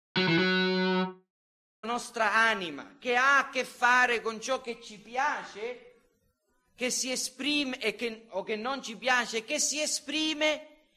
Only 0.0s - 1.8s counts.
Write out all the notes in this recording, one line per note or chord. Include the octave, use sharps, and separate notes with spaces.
F#3
E3
F#3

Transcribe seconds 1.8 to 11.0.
nostra anima che ha a che fare con ciò che ci piace, che si esprime che, o che non ci piace, che si esprime